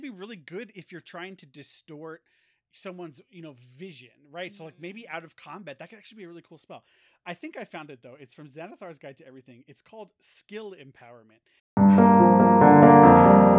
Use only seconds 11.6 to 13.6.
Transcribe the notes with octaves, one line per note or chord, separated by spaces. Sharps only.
G2
A#3
F3
A#3
D3
A#3
F2
G3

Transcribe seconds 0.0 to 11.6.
be really good if you're trying to distort someone's you know vision right? So like maybe out of combat that could actually be a really cool spell. I think i found it though. It's from xanathar's guide to everything. It's called skill empowerment.